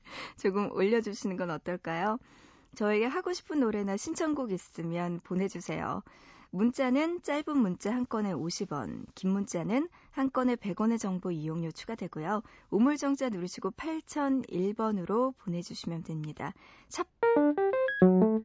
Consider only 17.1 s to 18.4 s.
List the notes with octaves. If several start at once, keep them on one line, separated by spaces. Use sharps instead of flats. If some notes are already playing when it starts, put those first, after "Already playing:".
A#4
D4
G4
C5
G#6
F#3
A3